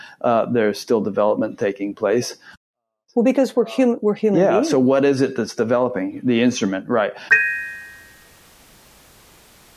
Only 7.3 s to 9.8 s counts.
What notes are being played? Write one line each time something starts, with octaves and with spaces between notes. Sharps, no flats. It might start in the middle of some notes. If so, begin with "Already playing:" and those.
G6 G#6 A#6 D#7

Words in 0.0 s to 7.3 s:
uh, there's still development taking place. Well, because we're human, we're human. Yeah. Beings. So what is it that's developing? The instrument, right?